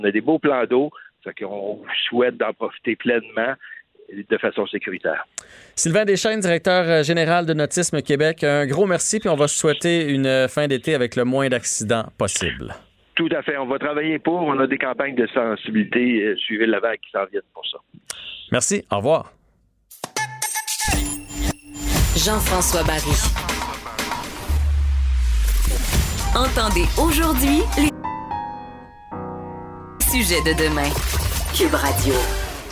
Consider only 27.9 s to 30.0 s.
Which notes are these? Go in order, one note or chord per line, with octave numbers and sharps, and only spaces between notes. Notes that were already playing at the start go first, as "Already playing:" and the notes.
Already playing: E2 B2 G3 C4 D#4
A5 B5
G#5 A#5
F#2 D#3 F#3 B3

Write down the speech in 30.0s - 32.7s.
sujets de demain. Cube Radio.